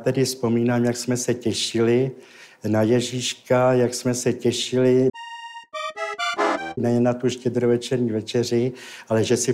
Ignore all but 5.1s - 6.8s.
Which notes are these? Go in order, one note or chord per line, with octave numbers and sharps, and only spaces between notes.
A#5
D#5 D6
G#4 E5
F5 D6 F#6
G#3 C4 D4 E4 F4 G#4
E2 G5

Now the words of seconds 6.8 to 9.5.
nejen na tu štědrovečerní večeři, ale že si